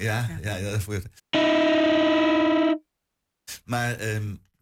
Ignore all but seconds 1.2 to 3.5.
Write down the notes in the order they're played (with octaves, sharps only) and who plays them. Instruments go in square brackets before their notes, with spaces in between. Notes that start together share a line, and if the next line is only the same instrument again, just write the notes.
[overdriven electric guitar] D#4 E4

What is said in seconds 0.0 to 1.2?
eh, ja, ja, ja, voor.